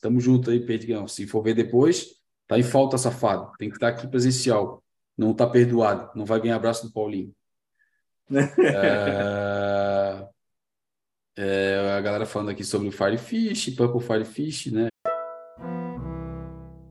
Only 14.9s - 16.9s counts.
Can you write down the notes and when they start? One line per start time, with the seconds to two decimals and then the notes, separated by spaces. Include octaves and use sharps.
15.05 B4 E5
15.59 F3 B3
15.97 C2 E3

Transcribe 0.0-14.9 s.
Tamo junto aí, Pedrão. Se for ver depois, Tá em falta, safado. Tem que estar aqui presencial. Não tá perdoado. Não vai ganhar abraço do Paulinho. é... É, a galera falando aqui sobre o Firefish, Purple Firefish, né?